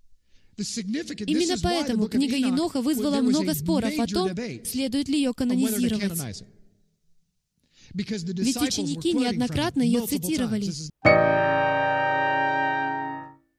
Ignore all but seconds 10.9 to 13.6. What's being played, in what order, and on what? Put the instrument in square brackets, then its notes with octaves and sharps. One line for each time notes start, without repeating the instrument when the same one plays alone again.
[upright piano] A1 D#5 C#7 [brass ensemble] C#3 A#5 [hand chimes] D5 [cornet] G5